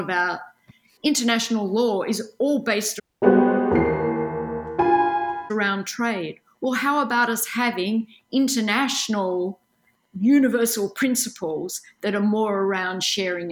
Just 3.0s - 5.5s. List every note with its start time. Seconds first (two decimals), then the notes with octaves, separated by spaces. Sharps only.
3.22 G3 G#3 B3 F#4 G4 C5
3.71 D#2 E3 C7
4.78 F4 G#5 B5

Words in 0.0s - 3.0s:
of our international law is all based